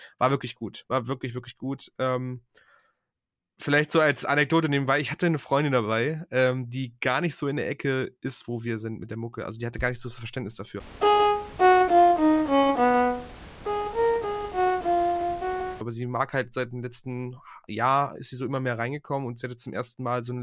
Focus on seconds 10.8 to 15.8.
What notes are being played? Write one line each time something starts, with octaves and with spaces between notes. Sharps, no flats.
G#4
F#4
F4
D#4
C#4
B3
G#4
A#4
G#4
F#4
F4
F#4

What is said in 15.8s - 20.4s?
Aber sie mag halt seit dem letzten Jahr ist sie so immer mehr reingekommen und sie hatte zum ersten Mal so eine